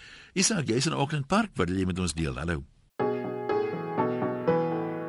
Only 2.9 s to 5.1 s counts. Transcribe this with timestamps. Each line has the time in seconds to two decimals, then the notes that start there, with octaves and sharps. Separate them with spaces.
2.99 B2 G#4
3.24 B2
3.49 A2 G#4
3.73 E3
3.98 B2 A4
4.22 B2
4.47 E3 B4
4.71 A2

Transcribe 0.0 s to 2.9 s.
Isak, jy's in Auckland Park, wat wil jy met ons deel? Hallo.